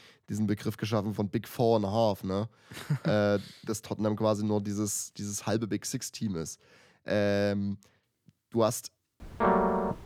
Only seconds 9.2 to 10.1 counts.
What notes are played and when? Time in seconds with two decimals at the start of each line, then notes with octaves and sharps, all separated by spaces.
9.40 F#3 G3 A3 A#3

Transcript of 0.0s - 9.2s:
diesen Begriff geschaffen von Big Four and a Half, ne? äh, dass Tottenham quasi nur dieses, dieses halbe Big Six-Team ist. Ähm, du hast